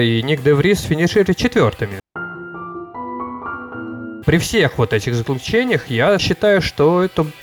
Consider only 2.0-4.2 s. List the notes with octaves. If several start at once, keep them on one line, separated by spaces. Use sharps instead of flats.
F3 F6
F3
F4 D6
F4
B3 B5
F4
C#6
B3
D6
F6
B3
A2 F6
A2